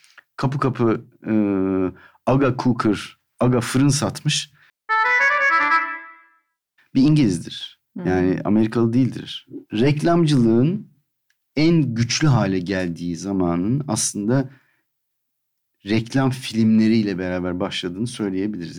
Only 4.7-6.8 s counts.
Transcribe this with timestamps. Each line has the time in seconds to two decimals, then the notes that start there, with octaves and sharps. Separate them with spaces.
4.89 A4
5.04 B4
5.20 C#5
5.30 D5
5.40 C#5
5.50 E4
5.60 D4
5.70 E4